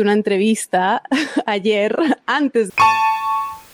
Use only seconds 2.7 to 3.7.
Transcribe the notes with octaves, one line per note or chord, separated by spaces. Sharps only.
A5 C#6 D#7